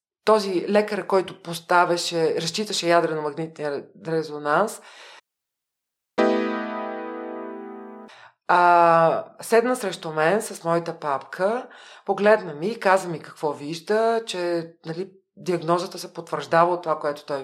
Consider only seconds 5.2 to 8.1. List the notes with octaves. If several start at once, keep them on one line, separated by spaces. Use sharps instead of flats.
A3 B3 E4 G4 B4 D#5